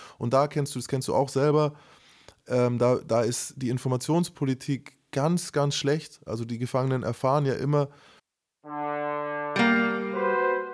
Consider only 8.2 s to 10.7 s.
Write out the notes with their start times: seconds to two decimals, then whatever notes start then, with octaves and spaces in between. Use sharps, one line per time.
8.66 D3
9.56 G3 A#3
10.14 F#4 B4 C5